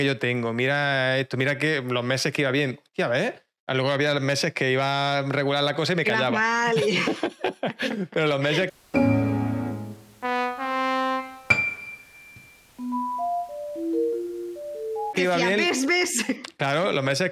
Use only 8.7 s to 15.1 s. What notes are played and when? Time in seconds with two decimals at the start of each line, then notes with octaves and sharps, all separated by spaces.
8.94 E2 A2 G#3 C#4 D7
10.23 B3
10.60 C4
11.50 D7
12.79 B3
12.92 B5
13.18 F5
13.49 D5
13.75 E4
13.93 A#4
14.13 F4
14.56 D5
14.74 A4
14.96 G#5